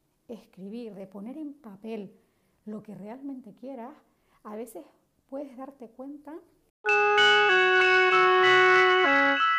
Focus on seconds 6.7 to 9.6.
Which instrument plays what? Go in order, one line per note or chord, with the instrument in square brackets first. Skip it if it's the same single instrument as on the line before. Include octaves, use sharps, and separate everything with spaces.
[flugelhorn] G#4 [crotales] F#6 E7
[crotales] F#6 C#7 F#7
[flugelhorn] F#4 [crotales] G#6 C#7 F#7
[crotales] C#6 F#6 C#7 E7
[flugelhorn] F#4 [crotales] E6 C#7 E7
[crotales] C#6 E6 B6 F#7
E6 B6 E7
[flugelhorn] C#4 [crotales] G#6 C#7 E7
[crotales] E6 G#6 E7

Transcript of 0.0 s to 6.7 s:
escribir, de poner en papel lo que realmente quieras, a veces puedes darte cuenta